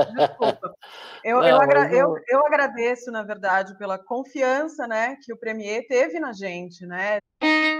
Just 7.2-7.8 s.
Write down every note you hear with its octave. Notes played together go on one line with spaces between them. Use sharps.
D#4